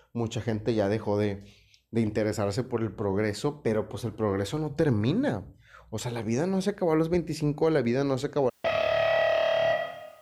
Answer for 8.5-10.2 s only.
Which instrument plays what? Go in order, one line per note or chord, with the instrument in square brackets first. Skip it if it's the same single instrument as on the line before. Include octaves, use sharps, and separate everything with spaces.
[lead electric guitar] D#5 E5